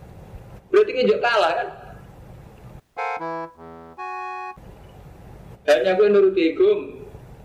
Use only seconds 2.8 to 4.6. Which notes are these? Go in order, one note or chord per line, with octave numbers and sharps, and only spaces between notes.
A4 A#4 C5 F5 F#5 G#5
E3 E4
E2
F#4 G#5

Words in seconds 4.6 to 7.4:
Hanya gue nuruti gue,